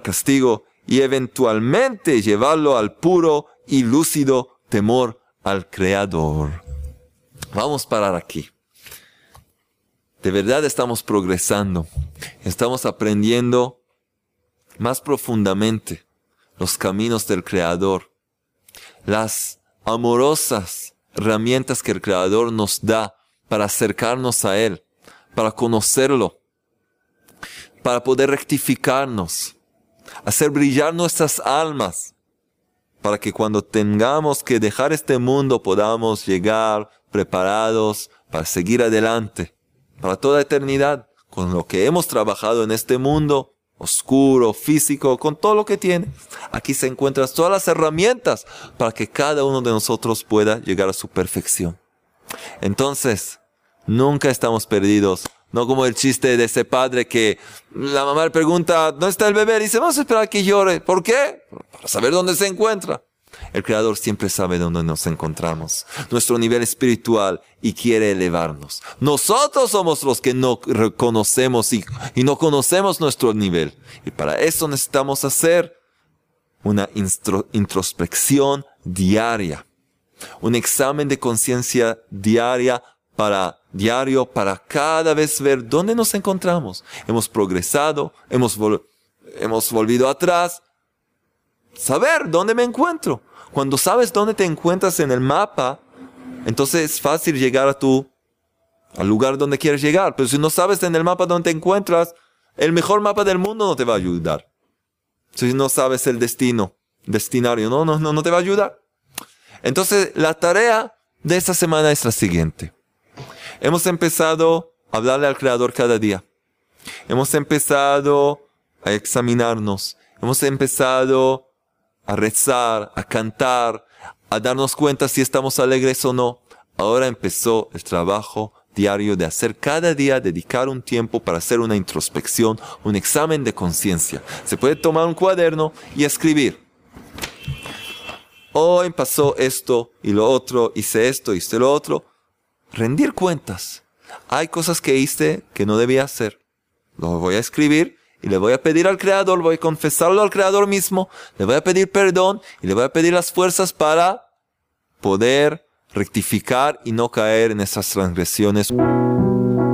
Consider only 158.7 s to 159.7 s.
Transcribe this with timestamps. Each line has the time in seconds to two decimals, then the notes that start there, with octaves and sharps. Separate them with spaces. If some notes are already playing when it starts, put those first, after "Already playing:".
Already playing: B2
158.79 C#4 E4
159.18 G3
159.57 C#4 E4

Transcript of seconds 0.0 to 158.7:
castigo y eventualmente llevarlo al puro y lúcido temor al Creador. Vamos a parar aquí de verdad estamos progresando, estamos aprendiendo más profundamente los caminos del Creador, las amorosas herramientas que el Creador nos da para acercarnos a Él, para conocerlo, para poder rectificarnos, hacer brillar nuestras almas, para que cuando tengamos que dejar este mundo podamos llegar preparados para seguir adelante, para toda eternidad, con lo que hemos trabajado en este mundo oscuro, físico, con todo lo que tiene. Aquí se encuentran todas las herramientas para que cada uno de nosotros pueda llegar a su perfección. Entonces, nunca estamos perdidos. No como el chiste de ese padre que la mamá le pregunta, ¿dónde está el bebé? Y dice, vamos a esperar a que llore. ¿Por qué? Para saber dónde se encuentra. El Creador siempre sabe dónde nos encontramos, nuestro nivel espiritual y quiere elevarnos. Nosotros somos los que no reconocemos y, y no conocemos nuestro nivel. Y para eso necesitamos hacer una introspección diaria, un examen de conciencia diaria para diario para cada vez ver dónde nos encontramos. Hemos progresado, hemos, hemos volvido atrás, saber dónde me encuentro. Cuando sabes dónde te encuentras en el mapa, entonces es fácil llegar a tu, al lugar donde quieres llegar. Pero si no sabes en el mapa dónde te encuentras, el mejor mapa del mundo no te va a ayudar. Si no sabes el destino, destinario, no, no, no, no te va a ayudar. Entonces, la tarea de esta semana es la siguiente. Hemos empezado a hablarle al Creador cada día. Hemos empezado a examinarnos. Hemos empezado a rezar, a cantar, a darnos cuenta si estamos alegres o no. Ahora empezó el trabajo diario de hacer cada día, dedicar un tiempo para hacer una introspección, un examen de conciencia. Se puede tomar un cuaderno y escribir. Hoy pasó esto y lo otro, hice esto, hice lo otro. Rendir cuentas. Hay cosas que hice que no debía hacer. Lo voy a escribir y le voy a pedir al Creador, voy a confesarlo al Creador mismo, le voy a pedir perdón y le voy a pedir las fuerzas para poder rectificar y no caer en esas transgresiones